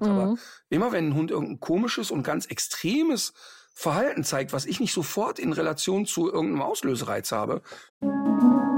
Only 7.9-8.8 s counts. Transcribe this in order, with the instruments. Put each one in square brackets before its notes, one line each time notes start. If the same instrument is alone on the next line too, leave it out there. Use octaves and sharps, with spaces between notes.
[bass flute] G#3 [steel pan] C#4
[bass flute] A3 [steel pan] D#4
[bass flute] B3 [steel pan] D4
[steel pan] C#4
[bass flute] C4